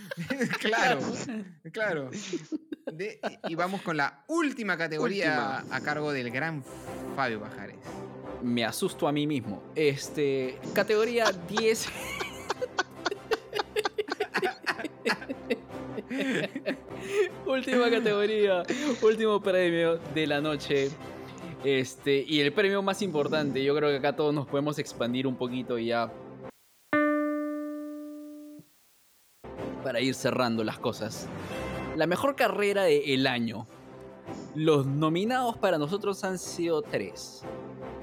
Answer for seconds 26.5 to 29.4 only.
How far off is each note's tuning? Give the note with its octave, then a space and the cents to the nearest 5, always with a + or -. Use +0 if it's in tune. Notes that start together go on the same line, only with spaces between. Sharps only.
D4 +20